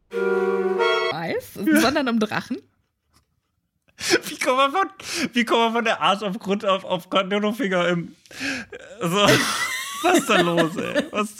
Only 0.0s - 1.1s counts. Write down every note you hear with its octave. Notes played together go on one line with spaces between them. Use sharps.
G3 F#4 A#4
A4 A#4 E5 C#6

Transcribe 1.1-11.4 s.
Eis, sondern um Drachen. Wie kommt man von, wie kommt man von der Arsch auf Grund auf, auf Cornetto-Finger im. So. Was ist da los, ey? Was ist